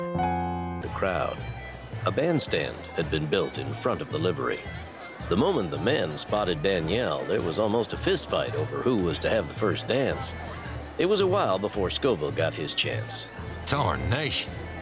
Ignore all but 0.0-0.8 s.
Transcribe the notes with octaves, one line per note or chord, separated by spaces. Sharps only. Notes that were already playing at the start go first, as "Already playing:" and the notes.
Already playing: F3 C5
F2 F#5
G#5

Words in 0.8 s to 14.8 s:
the crowd. A bandstand had been built in front of the livery. The moment the men spotted Danielle, there was almost a fistfight over who was to have the first dance. It was a while before Scoville got his chance. Tarnation.